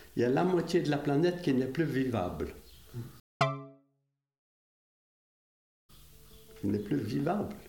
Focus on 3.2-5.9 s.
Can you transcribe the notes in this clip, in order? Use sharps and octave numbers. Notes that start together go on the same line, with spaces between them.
C#3 E5 C6 D6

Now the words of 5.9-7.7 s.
Qui n'est plus vivable.